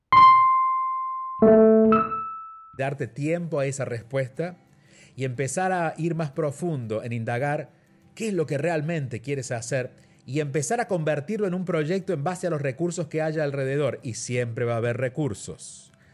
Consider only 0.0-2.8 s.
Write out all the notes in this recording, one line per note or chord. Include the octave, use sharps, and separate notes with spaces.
C6
A3
E6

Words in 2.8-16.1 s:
darte tiempo a esa respuesta? Y empezar a ir más profundo en indagar qué es lo que realmente quieres hacer y empezar a convertirlo en un proyecto en base a los recursos que haya alrededor. Y siempre va a haber recursos.